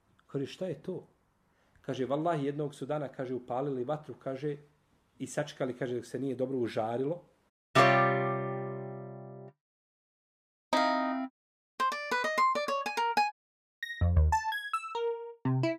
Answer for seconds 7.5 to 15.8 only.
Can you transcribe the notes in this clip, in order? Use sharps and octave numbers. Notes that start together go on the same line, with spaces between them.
C3 G3 C#4 F4 G4 C#5
C4 D#4 E4 F5
C5
D5
B4
D#5
C6
D5
C#5
G#5
A#4
G#5
A#6
F2
D#2
A5
G#6
E6
A#4
C3
E4